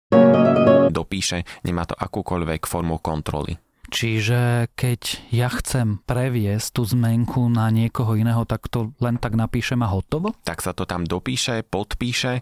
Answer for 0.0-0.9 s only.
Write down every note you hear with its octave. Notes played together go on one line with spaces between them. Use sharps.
C#3 F#3 A#3 C#4 C#5
D#5
E5
D#5
C#5